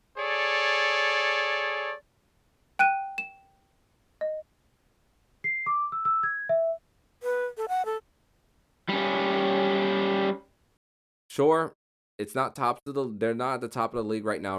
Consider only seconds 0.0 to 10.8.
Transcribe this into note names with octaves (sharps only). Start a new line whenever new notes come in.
G#4 A4 C#5 D5
G5 F#6 D#7
E7
D#5
C7
D6
E6
E6
G#6
E5
B4
A4
F#5
A4
G3 C#4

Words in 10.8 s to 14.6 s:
sure, it's not top of the they're not at the top of the league right now.